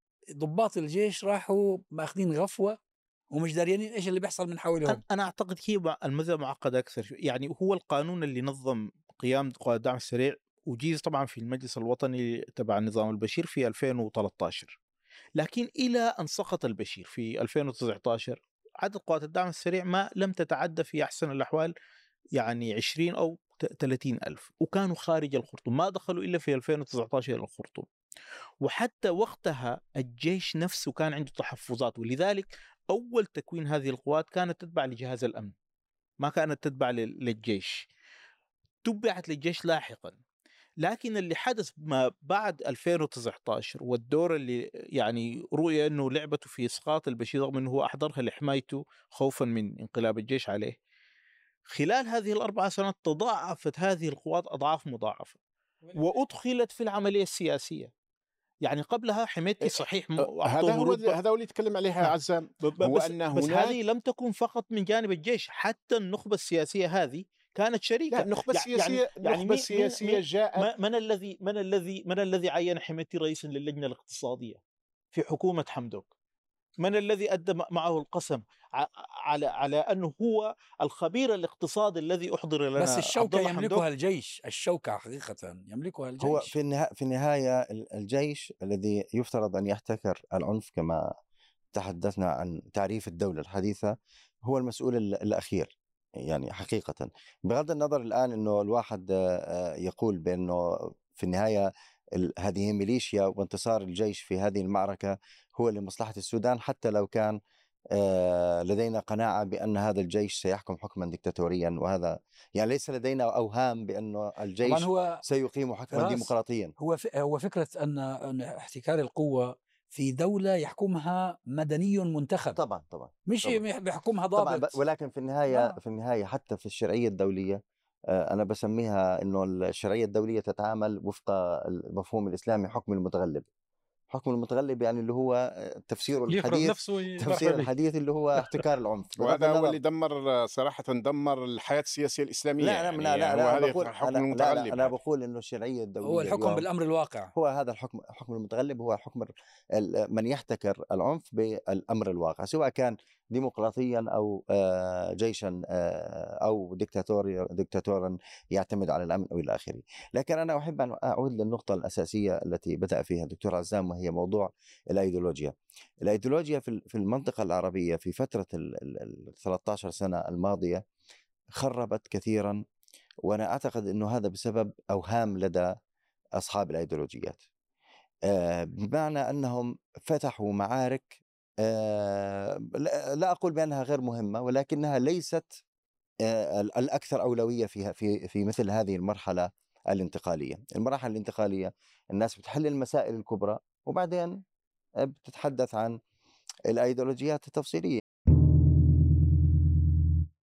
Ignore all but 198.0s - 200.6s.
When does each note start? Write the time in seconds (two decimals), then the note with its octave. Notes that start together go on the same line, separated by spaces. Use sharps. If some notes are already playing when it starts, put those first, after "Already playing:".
198.27 E2 B2 D3 D#3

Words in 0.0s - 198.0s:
ضباط الجيش راحوا ماخذين غفوة ومش داريانين إيش اللي بيحصل من حولهم أنا- أنا أعتقد هي المذهب معقد أكثر. يعني هو القانون اللي نظم قيام قوات الدعم السريع وجيز طبعا في المجلس الوطني تبع نظام البشير في 2013 لكن إلى أن سقط البشير في 2019 عدد قوات الدعم السريع ما لم تتعدى في أحسن الأحوال يعني 20 أو ت- 30 ألف. وكانوا خارج الخرطوم ما دخلوا إلا في 2019 إلى الخرطوم. وحتى وقتها الجيش نفسه كان عنده تحفظات ولذلك أول تكوين هذه القوات كانت تتبع لجهاز الأمن ما كانت تتبع لل- للجيش. تبعت للجيش لاحقا. لكن اللي حدث ما بعد 2019 والدور اللي يعني رؤي إنه لعبته في إسقاط البشير رغم إنه هو أحضرها لحمايته خوفا من انقلاب الجيش عليه خلال هذه الأربع سنوات تضاعفت هذه القوات أضعاف مضاعفة وأدخلت في العملية السياسية يعني قبلها حميدتي صحيح م- هذا هو. هذا هو اللي يتكلم عليها نعم. عزام هو بس, أن بس هذه لم تكن فقط من جانب الجيش حتى النخبة السياسية هذه كانت شريكة لا النخبه السياسيه يعني النخبه مين- السياسيه مين- جاءت من الذي من الذي من الذي عين حميدتي رئيسا للجنة الاقتصادية في حكومة حمدوك؟ من الذي أدى م- معه القسم على على أنه هو الخبير الاقتصادي الذي أحضر لنا بس حمدوك؟ يملكها الجيش الشوكة حقيقة يملكها الجيش هو في النهاية في النهاية ال- الجيش الذي يفترض أن يحتكر العنف كما تحدثنا عن تعريف الدولة الحديثة هو المسؤول ال- الأخير يعني حقيقة. بغض النظر الآن أنه الواحد يقول بأنه في النهاية ال- هذه ميليشيا وانتصار الجيش في هذه المعركة هو لمصلحة السودان حتى لو كان لدينا قناعة بأن هذا الجيش سيحكم حكما دكتاتوريا وهذا يعني ليس لدينا أوهام طبعا الجيش هو سيقيم حكما ديمقراطيا. هو هو فكرة ان أن احتكار القوة في دولة يحكمها مدني منتخب طبعا طبعا مش طبعاً. بيحكمها طبعا ضابط ولكن في النهاية آه. في النهاية حتى في الشرعية الدولية آه، أنا بسميها إنه الشرعية الدولية تتعامل وفق المفهوم الإسلامي حكم المتغلب حكم المتغلب يعني اللي هو آه، تفسيره يفرض الحديث نفسه تفسير. الحديث اللي هو احتكار العنف وهذا هو اللي دمر صراحة دمر الحياة السياسية الإسلامية لا يعني لا لا, لا, لا, بقول الحكم أنا, لا, المتغلب لا أنا يعني. بقول إنه الشرعية الدولية هو الحكم بالأمر الواقع هو هذا الحكم الحكم المتغلب هو حكم من يحتكر العنف بالأمر الواقع سواء كان ديمقراطيا أو آه، جيشا آه، أو ديكتاتوريا ديكتاتورا يعتمد على الأمن أو إلى آخره، لكن أنا أحب أن أعود للنقطة الأساسية التي بدأ فيها الدكتور عزام وهي موضوع الأيديولوجيا. الأيديولوجيا في ال- في المنطقة العربية في فترة ال ال- ال 13 سنة الماضية خربت كثيرا وأنا أعتقد إنه هذا بسبب أوهام لدى أصحاب الأيديولوجيات. آه، بمعنى أنهم فتحوا معارك لا لا أقول بأنها غير مهمة ولكنها ليست آه، ال- الأكثر أولوية فيها في في مثل هذه المرحلة الانتقالية، المراحل الانتقالية الناس بتحل المسائل الكبرى وبعدين بتتحدث عن الأيديولوجيات التفصيلية،